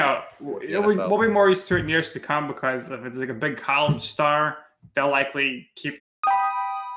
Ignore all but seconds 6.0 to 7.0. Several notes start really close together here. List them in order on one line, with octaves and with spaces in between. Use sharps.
D#6 G5 B5